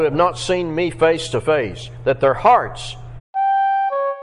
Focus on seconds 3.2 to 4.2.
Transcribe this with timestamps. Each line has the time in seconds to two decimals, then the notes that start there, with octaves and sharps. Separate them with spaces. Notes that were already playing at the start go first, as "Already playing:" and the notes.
3.36 G5
3.91 C#5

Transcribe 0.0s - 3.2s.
have not seen me face to face, that their hearts